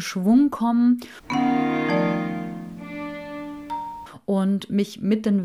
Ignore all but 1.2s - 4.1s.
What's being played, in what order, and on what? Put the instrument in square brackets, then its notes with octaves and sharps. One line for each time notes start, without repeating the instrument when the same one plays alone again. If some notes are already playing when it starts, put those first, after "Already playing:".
[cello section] D#3 F4 [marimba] B3 C#4 F#5
[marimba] F3 A3 D5
[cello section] D4
[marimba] A#5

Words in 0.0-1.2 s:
Schwung kommen